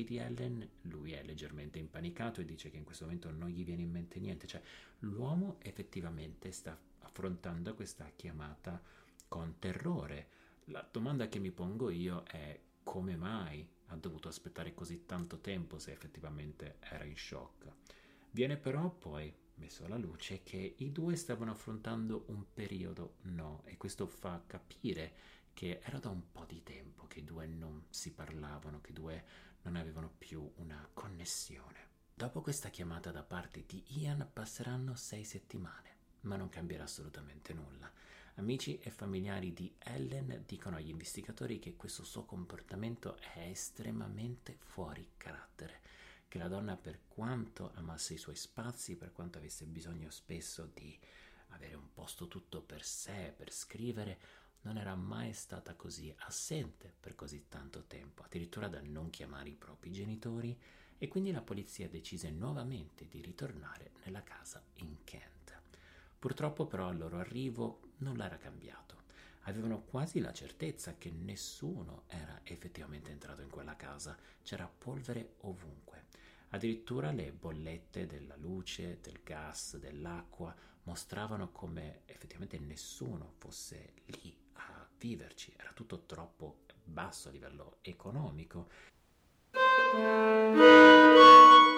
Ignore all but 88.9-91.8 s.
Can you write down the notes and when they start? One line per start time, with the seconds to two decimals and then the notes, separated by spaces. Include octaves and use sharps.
89.55 C5
89.94 A3
90.55 D#4 B4
91.13 B4 C#6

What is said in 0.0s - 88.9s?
di Helen, lui è leggermente impanicato e dice che in questo momento non gli viene in mente niente, cioè l'uomo effettivamente sta affrontando questa chiamata con terrore. La domanda che mi pongo io è come mai ha dovuto aspettare così tanto tempo se effettivamente era in shock. Viene però poi messo alla luce che i due stavano affrontando un periodo no e questo fa capire che era da un po' di tempo che i due non si parlavano, che i due non avevano più una connessione. Dopo questa chiamata da parte di Ian passeranno sei settimane, ma non cambierà assolutamente nulla. Amici e familiari di Ellen dicono agli investigatori che questo suo comportamento è estremamente fuori carattere, che la donna per quanto amasse i suoi spazi, per quanto avesse bisogno spesso di avere un posto tutto per sé, per scrivere, non era mai stata così assente per così tanto tempo, addirittura da non chiamare i propri genitori e quindi la polizia decise nuovamente di ritornare nella casa in Kent. Purtroppo però al loro arrivo nulla era cambiato. Avevano quasi la certezza che nessuno era effettivamente entrato in quella casa, c'era polvere ovunque. Addirittura le bollette della luce, del gas, dell'acqua mostravano come effettivamente nessuno fosse lì a viverci, era tutto troppo basso a livello economico